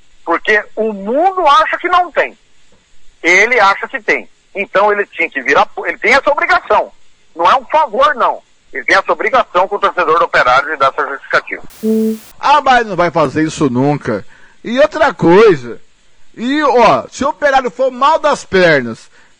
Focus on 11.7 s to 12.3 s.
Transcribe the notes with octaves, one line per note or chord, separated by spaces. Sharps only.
A3